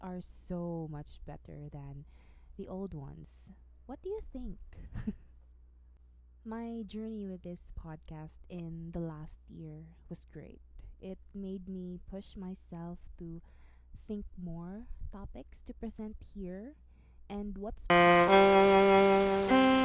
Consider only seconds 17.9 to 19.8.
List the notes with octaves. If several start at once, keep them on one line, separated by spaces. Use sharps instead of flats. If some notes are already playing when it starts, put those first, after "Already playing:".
Already playing: F3
G3
C4